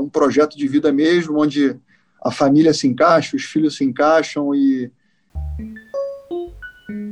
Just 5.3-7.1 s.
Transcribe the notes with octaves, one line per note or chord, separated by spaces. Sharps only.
D2
A3
A6
C#5
F4
G1
F#6
G#3